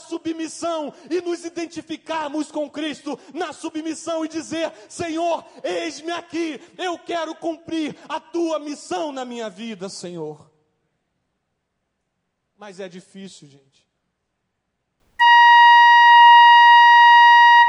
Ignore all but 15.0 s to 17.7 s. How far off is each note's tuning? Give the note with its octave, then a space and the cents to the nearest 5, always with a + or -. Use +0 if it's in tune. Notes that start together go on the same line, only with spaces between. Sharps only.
A#5 +30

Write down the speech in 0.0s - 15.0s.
submissão e nos identificarmos com Cristo na submissão e dizer: Senhor, eis-me aqui, eu quero cumprir a tua missão na minha vida, Senhor. Mas é difícil, gente.